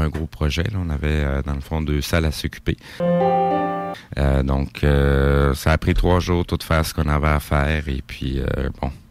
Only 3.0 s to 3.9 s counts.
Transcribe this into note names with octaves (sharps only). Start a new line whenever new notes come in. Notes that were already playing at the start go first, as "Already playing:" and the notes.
Already playing: F3 C5
G4
D4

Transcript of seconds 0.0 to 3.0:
un gros projet. On avait euh, dans le fond deux salles à s'occuper.